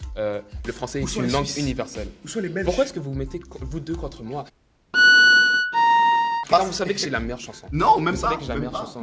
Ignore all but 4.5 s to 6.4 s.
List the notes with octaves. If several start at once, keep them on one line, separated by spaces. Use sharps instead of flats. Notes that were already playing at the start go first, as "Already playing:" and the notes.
F#6
A#5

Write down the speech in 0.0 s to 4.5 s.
euh, le français est une langue universelle. Où sont les Belges? Pourquoi est-ce que vous mettez vous deux contre moi?